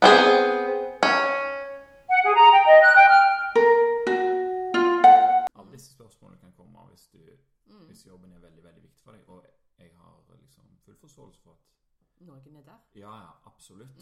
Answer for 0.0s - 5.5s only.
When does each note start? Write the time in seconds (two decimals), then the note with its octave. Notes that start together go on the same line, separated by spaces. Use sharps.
0.02 B3 C4 G#4
1.03 C#4
2.09 F#5
2.23 G#4
2.36 A#5
2.52 G5
2.66 D#5
2.82 F#6
2.95 G5
3.09 F6
3.55 A#4
4.07 F#4
4.74 F4
5.04 F#5